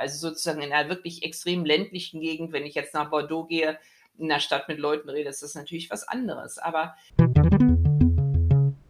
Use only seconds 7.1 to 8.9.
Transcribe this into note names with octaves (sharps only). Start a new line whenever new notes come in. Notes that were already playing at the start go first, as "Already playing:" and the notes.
B2 E3
E2 D3
E3
D3 G3
B3
E2
D3
E2 B3
C#3
E2
C#3